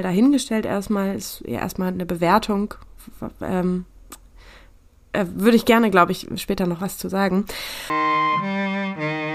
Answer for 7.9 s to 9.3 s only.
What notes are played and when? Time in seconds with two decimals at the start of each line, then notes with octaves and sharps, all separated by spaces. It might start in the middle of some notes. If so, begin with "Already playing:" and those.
Already playing: D#3 C6
8.40 G3
8.99 D#3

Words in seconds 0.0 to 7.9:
dahingestellt erstmal, ist ja erstmal eine Bewertung. Ähm, äh, würde ich gerne, glaube ich, später noch was zu sagen.